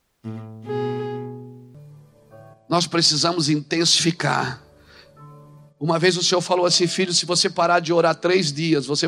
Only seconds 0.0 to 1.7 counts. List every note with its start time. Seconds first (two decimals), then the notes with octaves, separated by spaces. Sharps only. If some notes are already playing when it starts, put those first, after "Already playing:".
0.24 A2
0.66 B2 G#4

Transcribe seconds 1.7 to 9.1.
Nós precisamos intensificar. Uma vez o Senhor falou assim, filho, se você parar de orar três dias, você